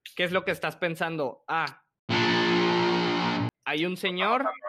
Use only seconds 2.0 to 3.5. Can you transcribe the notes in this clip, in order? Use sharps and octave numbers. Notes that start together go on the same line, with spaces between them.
A#2 D4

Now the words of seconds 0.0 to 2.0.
¿qué es lo que estás pensando? Ah,